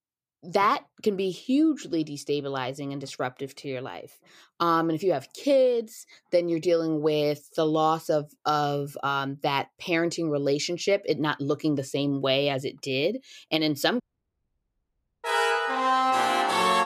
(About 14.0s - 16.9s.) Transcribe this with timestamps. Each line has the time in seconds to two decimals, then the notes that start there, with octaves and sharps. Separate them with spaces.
15.25 G#4 A#4 B4 E5 G#5
15.68 C4
16.12 A#2 F3 D4 E4 G4
16.48 F#3 A#3 A4 C#5